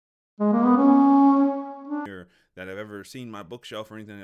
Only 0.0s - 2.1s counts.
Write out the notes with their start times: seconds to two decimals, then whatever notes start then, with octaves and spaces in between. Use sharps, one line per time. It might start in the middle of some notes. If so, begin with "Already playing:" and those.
0.40 G#3
0.53 A#3
0.64 B3
0.77 C#4
1.88 D4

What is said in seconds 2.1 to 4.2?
or that have ever seen my bookshelf or anything,